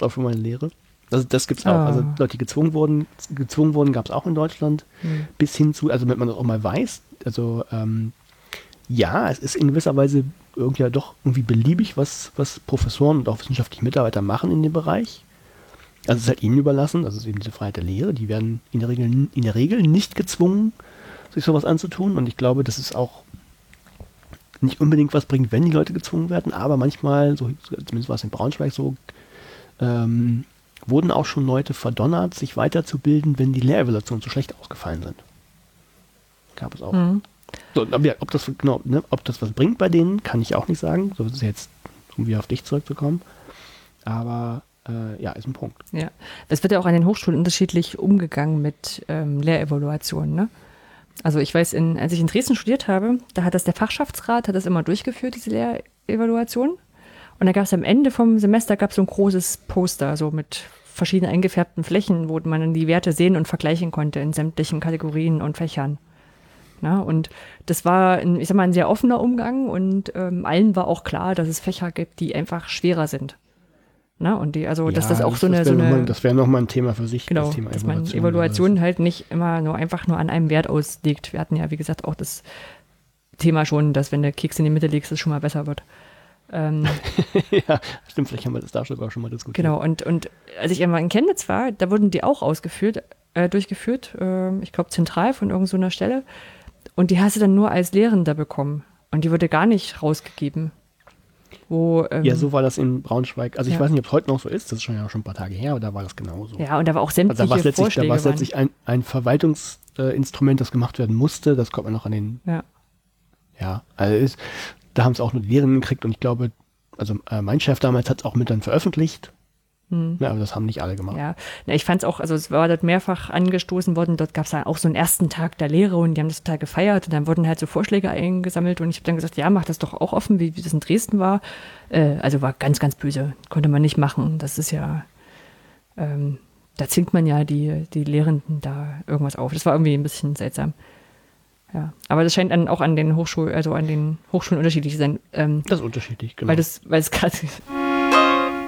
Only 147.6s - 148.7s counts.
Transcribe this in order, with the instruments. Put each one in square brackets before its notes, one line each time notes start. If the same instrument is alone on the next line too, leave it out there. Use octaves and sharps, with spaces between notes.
[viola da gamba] C#4 F4
[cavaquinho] C5 C#5 D#5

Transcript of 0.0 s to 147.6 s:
auch für meine Lehre. Also das gibt's auch. Ah. Also Leute, die gezwungen wurden, gezwungen wurden, gab es auch in Deutschland. Mhm. Bis hin zu, also damit man das auch mal weiß, also ähm, ja, es ist in gewisser Weise irgendwie ja doch irgendwie beliebig, was, was Professoren und auch wissenschaftliche Mitarbeiter machen in dem Bereich. Also es ist halt ihnen überlassen, also es ist eben diese Freiheit der Lehre, die werden in der Regel, in der Regel nicht gezwungen, sich sowas anzutun. Und ich glaube, das ist auch nicht unbedingt was bringt, wenn die Leute gezwungen werden, aber manchmal, so, zumindest war es in Braunschweig so, ähm, wurden auch schon Leute verdonnert, sich weiterzubilden, wenn die Lehrevaluationen zu schlecht ausgefallen sind. Gab es auch. Mhm. So, ob das genau, ne, ob das was bringt bei denen, kann ich auch nicht sagen. So ist es jetzt, um wieder auf dich zurückzukommen. Aber äh, ja, ist ein Punkt. Ja, es wird ja auch an den Hochschulen unterschiedlich umgegangen mit ähm, Lehrevaluationen. Ne? Also ich weiß, in, als ich in Dresden studiert habe, da hat das der Fachschaftsrat, hat das immer durchgeführt, diese Lehrevaluation. Und da gab es am Ende vom Semester gab so ein großes Poster, so mit verschiedenen eingefärbten Flächen, wo man dann die Werte sehen und vergleichen konnte in sämtlichen Kategorien und Fächern. Na, und das war, ein, ich sag mal, ein sehr offener Umgang und ähm, allen war auch klar, dass es Fächer gibt, die einfach schwerer sind. Na, und die, also, ja, dass das auch so das eine. So eine das wäre nochmal ein Thema für sich. Genau, das Thema dass man Evaluation halt nicht immer nur einfach nur an einem Wert auslegt. Wir hatten ja, wie gesagt, auch das Thema schon, dass wenn der Keks in die Mitte legst, es schon mal besser wird. Ähm, ja, stimmt, vielleicht haben wir das da sogar schon mal diskutiert. Genau, und, und als ich einmal in Chemnitz war, da wurden die auch ausgeführt, äh, durchgeführt, äh, ich glaube zentral von irgendeiner so Stelle. Und die hast du dann nur als Lehrender bekommen. Und die wurde gar nicht rausgegeben. Wo, ähm, ja, so war das in Braunschweig. Also ich ja. weiß nicht, ob es heute noch so ist, das ist schon ja schon ein paar Tage her, aber da war das genauso. Ja, und da war auch sämtliche also da letztlich, Vorschläge. Da war es letztlich ein, ein Verwaltungsinstrument, das gemacht werden musste. Das kommt man noch an den. Ja. Ja, also ist, da haben es auch nur die Lehrenden gekriegt und ich glaube, also äh, mein Chef damals hat es auch mit dann veröffentlicht. Hm. Ja, aber das haben nicht alle gemacht. Ja, Na, ich fand es auch, also es war dort mehrfach angestoßen worden. Dort gab es auch so einen ersten Tag der Lehre und die haben das total gefeiert und dann wurden halt so Vorschläge eingesammelt und ich habe dann gesagt, ja, mach das doch auch offen, wie, wie das in Dresden war. Äh, also war ganz, ganz böse. Konnte man nicht machen. Das ist ja, ähm, da zwingt man ja die, die Lehrenden da irgendwas auf. Das war irgendwie ein bisschen seltsam. Ja, aber das scheint dann auch an den Hochschulen, also an den Hochschulen unterschiedlich zu sein. Ähm, das ist unterschiedlich, genau. Weil, das, weil es gerade